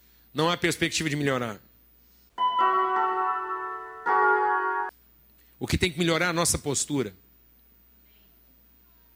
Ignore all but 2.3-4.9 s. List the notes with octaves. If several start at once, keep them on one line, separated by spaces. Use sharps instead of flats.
B5
F#4 E5
A4
F#4 G#4 A#4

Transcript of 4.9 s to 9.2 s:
O que tem que melhorar é a nossa postura.